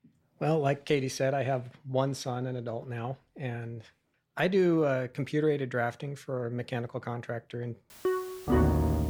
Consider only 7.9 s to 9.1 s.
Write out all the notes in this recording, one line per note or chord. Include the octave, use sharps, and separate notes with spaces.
F#4
A1 D#2 D3 B3 F#4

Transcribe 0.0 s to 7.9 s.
Well, like Katie said, I have one son, an adult now, and I do uh, computer aided drafting for a mechanical contractor in,